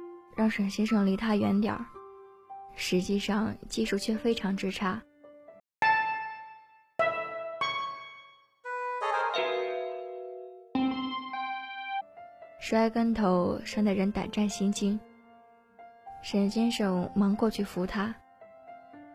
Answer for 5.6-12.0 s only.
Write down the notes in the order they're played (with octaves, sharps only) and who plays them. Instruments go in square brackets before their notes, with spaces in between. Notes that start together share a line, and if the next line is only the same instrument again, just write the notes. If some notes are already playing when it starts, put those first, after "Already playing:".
[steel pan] A5
E5
C#6
[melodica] B4
G#4 A4 C#5 D#5
A#4 C5 G5 G#5
[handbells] F#4 A#4 B4 E5 F5
[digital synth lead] C4
C6
G5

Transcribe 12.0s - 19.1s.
摔跟头摔得人胆战心惊。沈先生忙过去扶他，